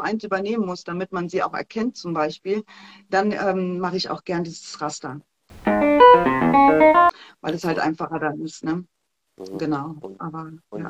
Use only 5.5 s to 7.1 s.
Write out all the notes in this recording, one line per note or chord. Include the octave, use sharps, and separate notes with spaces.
G#2
D4
B4
F3
C3
E2
C#4
D#3
D#4
F4